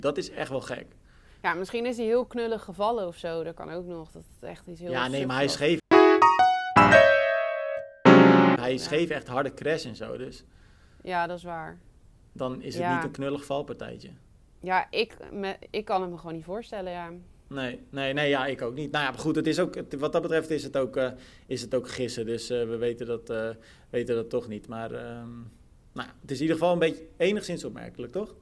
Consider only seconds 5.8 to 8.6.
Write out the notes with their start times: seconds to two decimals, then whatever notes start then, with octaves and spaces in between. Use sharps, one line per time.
5.91 E4 F#4 G#4
6.22 A#5 C#6 D#6
6.39 F#5
6.76 A#1 G2 G#5 B5 E6 E7
6.91 C#5 D#5 E5 G6 A#6
8.05 C3 F3 F#3 G#3 C#4 D4